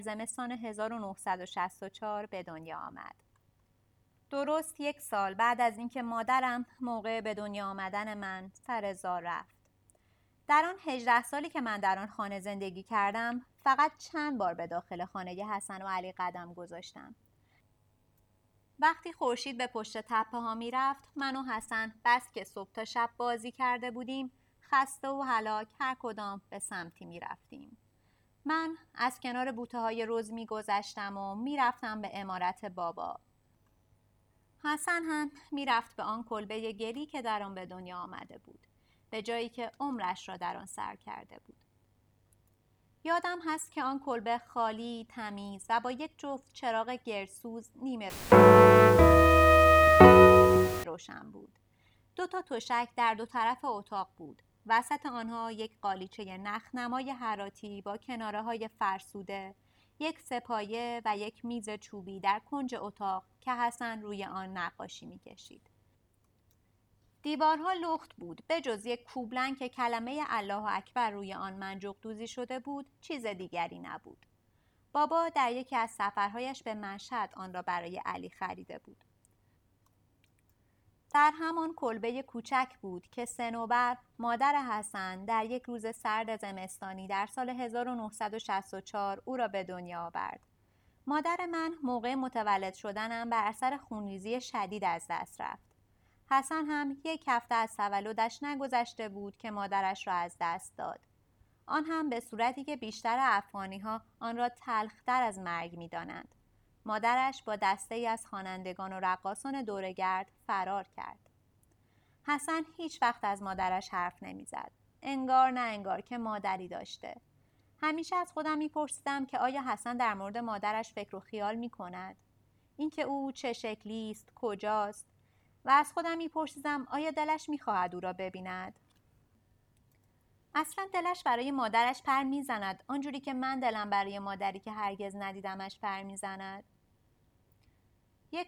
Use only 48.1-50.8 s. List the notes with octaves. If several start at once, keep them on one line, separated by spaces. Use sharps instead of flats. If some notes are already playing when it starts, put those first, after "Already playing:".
G#2 F#3 A3 B4
D#2 E4 D#5
F#2 F#4 A4 B4